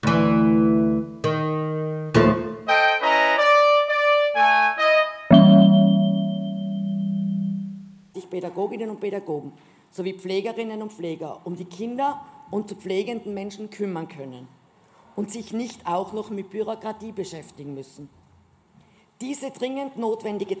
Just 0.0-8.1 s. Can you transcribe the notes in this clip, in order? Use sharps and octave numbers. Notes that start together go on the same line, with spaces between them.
D2 E3
D#3
D#2 F3 A3
A4 C5 D#5 G5
C#4 E4 B4 D#5 A#5
D5
D5
A3 G#5
E4 D#5
E3 G3 G7